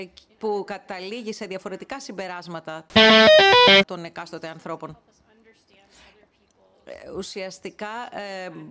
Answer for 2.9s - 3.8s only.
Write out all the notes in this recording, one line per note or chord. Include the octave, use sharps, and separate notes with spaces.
A3
A3
D#5
G4
B4
G3